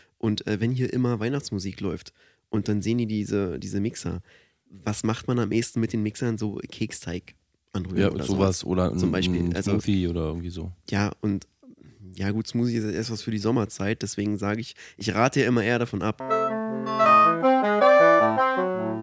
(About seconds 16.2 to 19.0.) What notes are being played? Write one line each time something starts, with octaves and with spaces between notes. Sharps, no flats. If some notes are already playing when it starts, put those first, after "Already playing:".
Already playing: C3
A3 E5
A3
C3
A3
E5
A2 D#5
E3
C4
G#3
C4 D5
E3
A2
C4
F#3
A2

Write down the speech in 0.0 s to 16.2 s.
Und äh, wenn hier immer Weihnachtsmusik läuft und dann sehen die diese, diese Mixer, was macht man am ehesten mit den Mixern? So Keksteig anrühren Ja, oder sowas oder Zum Beispiel, ein also- Smoothie oder irgendwie so. Ja, und ja, gut, Smoothie ist erst was für die Sommerzeit, deswegen sage ich, ich rate ja immer eher davon ab.